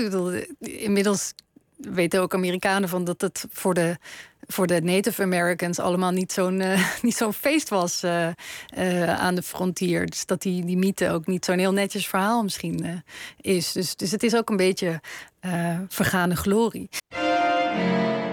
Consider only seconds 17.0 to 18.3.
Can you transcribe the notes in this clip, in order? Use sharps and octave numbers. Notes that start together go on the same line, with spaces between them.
D4 D#4 F4 C5 F5
D#2 A2 C#3 F#3 E4